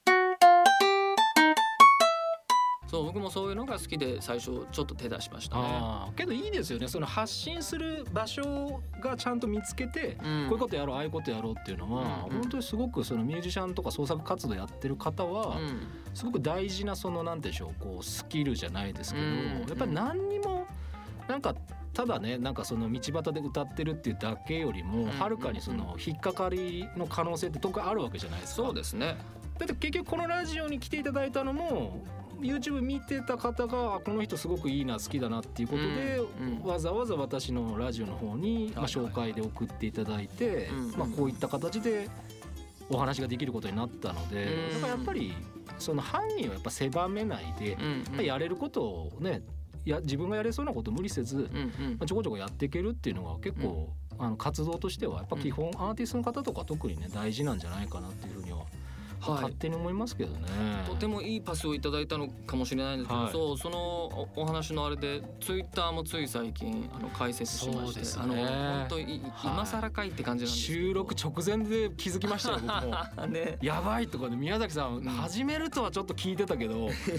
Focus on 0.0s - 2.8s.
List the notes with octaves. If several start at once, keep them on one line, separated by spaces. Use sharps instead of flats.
F#4
F4
G5
G4
A5
D#4
A5
C#6
E5
B5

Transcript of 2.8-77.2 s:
そう僕もそういうのが好きで最初ちょっと手出しましたね。けどいいですよね。その発信する場所がちゃんと見つけて、うん、こういうことやろうああいうことやろうっていうのは、うんうん、本当にすごくそのミュージシャンとか創作活動やってる方は、うん、すごく大事なそのなんでしょうこうスキルじゃないですけど、うん、やっぱり何にもなんかただねなんかその道端で歌ってるっていうだけよりもはるかにその引っかかりの可能性って特にあるわけじゃないですか。そうですね。だって結局このラジオに来ていただいたのも YouTube 見てた方がこの人すごくいいな好きだなっていうことで、うんうん、わざわざ私のラジオの方に、まあ、紹介で送っていただいて、まあ、こういった形でお話ができることになったので、だからやっぱりその犯人はやっぱ狭めないで、やれることをねや自分がやれそうなこと無理せず、まあ、ちょこちょこやっていけるっていうのが結構、うん、あの活動としてはやっぱ基本、アーティストの方とか特にね大事なんじゃないかなっていうふうにははい、勝手に思いますけどね。とてもいいパスをいただいたのかもしれないんですけど、はい、そうそのお話のあれでツイッターもつい最近あの解説しまして、ね、あの本当い今更かいって感じなんです収録直前で気づきましたよ僕も、 ね、やばいとかで宮崎さん、うん、始めるとはちょっと聞いてたけど